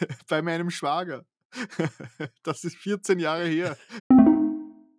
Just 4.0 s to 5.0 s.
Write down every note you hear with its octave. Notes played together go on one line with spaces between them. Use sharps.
C4
A3
D#4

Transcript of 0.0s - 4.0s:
bei meinem Schwager. Das ist 14 Jahre her.